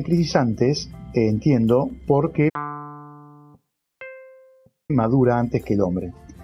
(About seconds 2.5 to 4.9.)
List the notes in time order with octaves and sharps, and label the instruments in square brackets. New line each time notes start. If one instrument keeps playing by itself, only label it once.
[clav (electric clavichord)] D3
C5